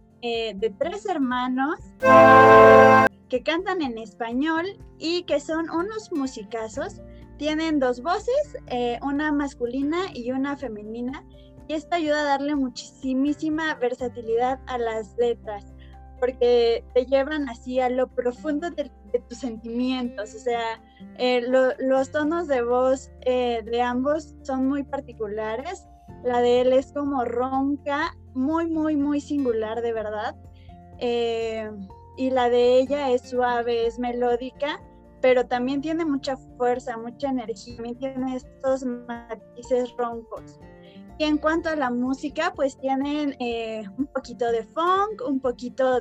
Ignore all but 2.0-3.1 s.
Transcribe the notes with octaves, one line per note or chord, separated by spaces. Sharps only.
A2 A3 C4 C5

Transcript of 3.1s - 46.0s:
que cantan en español y que son unos musicazos. Tienen dos voces, eh, una masculina y una femenina, y esto ayuda a darle muchísima versatilidad a las letras, porque te llevan así a lo profundo de, tus sentimientos, o sea, eh, los tonos de voz eh, de ambos son muy particulares, la de él es como ronca, muy, muy, muy singular de verdad, eh, y la de ella es suave, es melódica, pero también tiene mucha fuerza, mucha energía, también tiene estos matices roncos. Y en cuanto a la música, pues tienen eh, un poquito de funk, un poquito